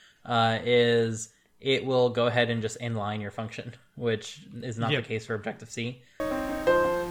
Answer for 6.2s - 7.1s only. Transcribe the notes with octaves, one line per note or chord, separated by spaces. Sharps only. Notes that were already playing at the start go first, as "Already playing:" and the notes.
Already playing: D#4 C#5
C4
D#4
F3 C5
F3